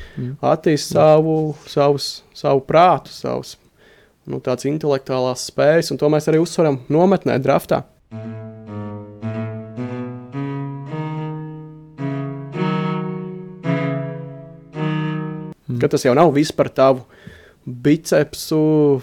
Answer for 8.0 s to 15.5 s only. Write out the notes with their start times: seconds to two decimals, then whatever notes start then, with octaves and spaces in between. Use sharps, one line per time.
8.12 A2
8.68 G#2
9.22 A2
9.77 B2
10.33 C#3
10.88 D#3
11.99 C#3 E3
12.54 D#3 F#3
13.64 C#3 E3
14.75 D#3 F#3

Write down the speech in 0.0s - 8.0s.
Mhm. Attīst savu, savus, savu prātu, savus nu, tādas intelektuālās spējas, un to mēs arī uzsveram nometnē, draftā.